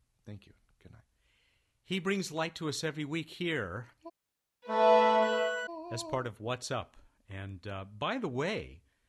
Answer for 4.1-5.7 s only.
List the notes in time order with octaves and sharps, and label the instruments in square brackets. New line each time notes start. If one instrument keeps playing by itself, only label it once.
[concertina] A3 [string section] B4 E5
[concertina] F#6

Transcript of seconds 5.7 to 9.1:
as part of What's Up. And uh, by the way,